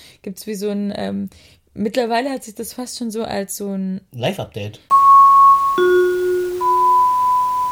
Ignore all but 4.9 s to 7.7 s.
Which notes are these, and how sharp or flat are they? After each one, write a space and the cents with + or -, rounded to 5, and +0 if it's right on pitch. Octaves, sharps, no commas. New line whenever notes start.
C#6 -10
F#4 -40
B5 +20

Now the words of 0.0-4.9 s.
gibt es wie so ein, ähm, mittlerweile hat sich das fast schon so als so ein Live-Update.